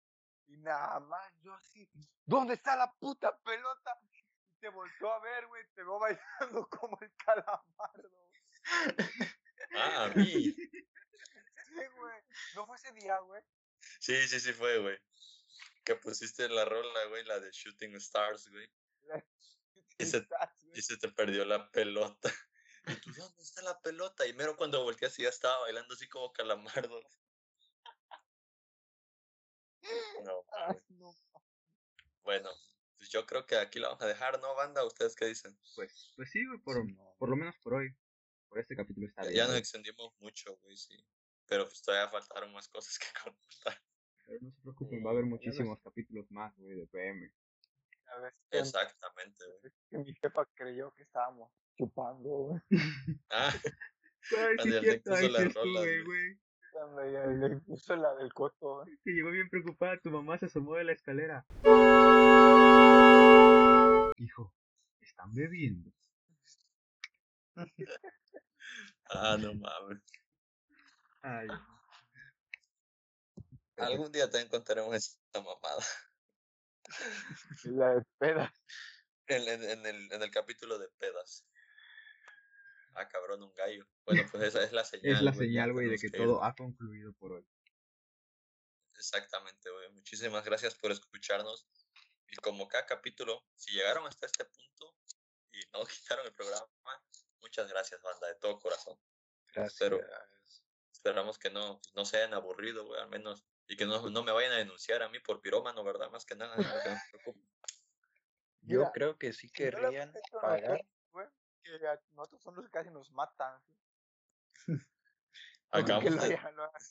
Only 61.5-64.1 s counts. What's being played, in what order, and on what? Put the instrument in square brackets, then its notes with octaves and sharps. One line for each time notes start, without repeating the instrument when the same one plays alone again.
[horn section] B3 G4 C#5 [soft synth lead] A4